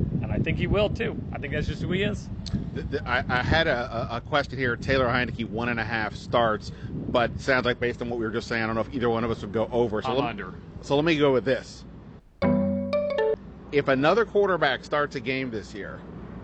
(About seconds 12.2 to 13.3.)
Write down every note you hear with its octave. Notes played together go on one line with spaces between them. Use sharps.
F#2 E3 G3 B3 C#5
D5
C#5
A4